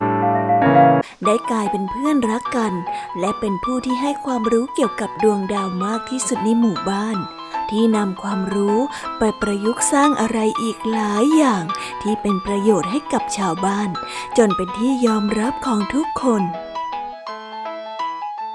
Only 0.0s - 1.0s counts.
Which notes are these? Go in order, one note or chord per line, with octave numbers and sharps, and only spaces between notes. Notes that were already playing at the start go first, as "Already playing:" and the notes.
Already playing: A2 G3 D4 A4
F5
E5
F5
C#3 E3 A#3 C#4 E5
F5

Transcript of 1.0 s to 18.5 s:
ได้กลายเป็นเพื่อนรักกันและเป็นผู้ที่ให้ความรู้เกี่ยวกับดวงดาวมากที่สุดในหมู่บ้านที่นำความรู้ไปประยุกต์สร้างอะไรอีกหลายอย่างที่เป็นประโยชน์ให้กับชาวบ้านจนเป็นที่ยอมรับของทุกคน